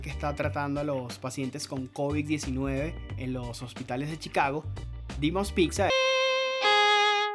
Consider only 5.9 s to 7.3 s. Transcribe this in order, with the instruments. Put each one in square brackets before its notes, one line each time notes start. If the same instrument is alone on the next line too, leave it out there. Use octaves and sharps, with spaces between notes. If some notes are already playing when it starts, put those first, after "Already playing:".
Already playing: [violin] C5
G#4